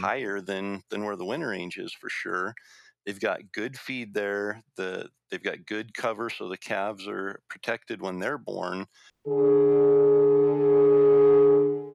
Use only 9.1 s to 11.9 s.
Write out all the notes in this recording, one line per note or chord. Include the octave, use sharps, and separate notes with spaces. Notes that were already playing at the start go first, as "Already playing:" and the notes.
D3 G#4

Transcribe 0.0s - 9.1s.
higher than than where the winter range is for sure. They've got good feed there. The they've got good cover, so the calves are protected when they're born